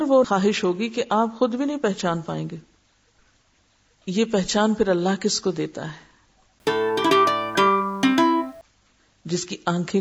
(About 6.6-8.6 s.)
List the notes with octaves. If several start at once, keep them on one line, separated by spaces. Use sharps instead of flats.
A2 A4
G4
E4
A2 G4
D5
G3 G4
C4
E4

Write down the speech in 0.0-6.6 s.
وہ خواہش ہوگی کہ آپ خود بھی نہیں پہچان پائیں گے۔ یہ پہچان پھر اللہ کس کو دیتا ہے؟